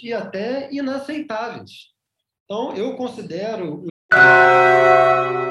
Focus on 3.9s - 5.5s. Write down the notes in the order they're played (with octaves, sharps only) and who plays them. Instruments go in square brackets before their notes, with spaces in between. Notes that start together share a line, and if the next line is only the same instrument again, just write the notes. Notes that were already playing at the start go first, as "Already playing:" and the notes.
[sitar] C3 G3 [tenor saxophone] F#4 [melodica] E5 [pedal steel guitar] F#6